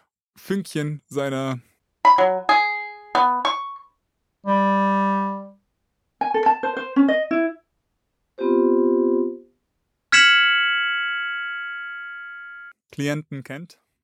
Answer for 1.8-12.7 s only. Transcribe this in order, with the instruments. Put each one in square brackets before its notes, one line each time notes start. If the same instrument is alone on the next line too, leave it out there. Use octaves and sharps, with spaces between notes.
[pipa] B5
F#3
G#4
B3
C#6
[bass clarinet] G3
[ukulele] G#5
A4
A5
C5
C5
C#4
D#5
E4
[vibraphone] B3 C4 F4 G4 C5
[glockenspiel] F6 G#6 B6 C#7 E7 F#7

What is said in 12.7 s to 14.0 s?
Klienten kennt.